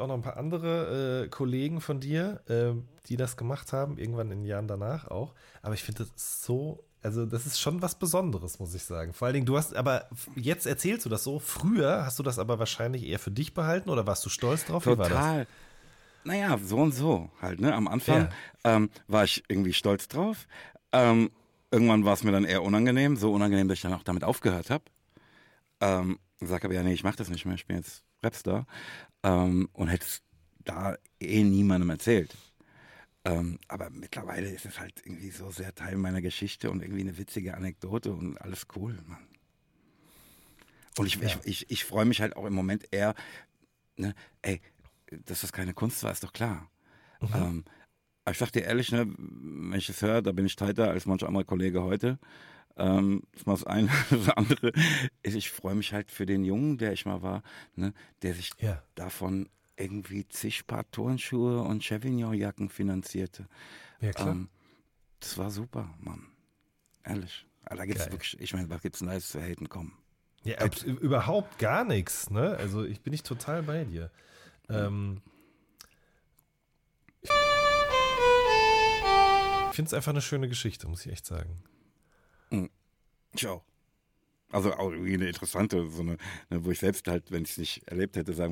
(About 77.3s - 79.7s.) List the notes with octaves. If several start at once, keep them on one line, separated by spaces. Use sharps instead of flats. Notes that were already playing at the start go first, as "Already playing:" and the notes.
Already playing: D5
C5
B4
A4
G4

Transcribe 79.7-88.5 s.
finde es einfach eine schöne Geschichte, muss ich echt sagen. Ich auch. Also auch irgendwie eine interessante, so eine, ne, wo ich selbst halt, wenn ich es nicht erlebt hätte, sagen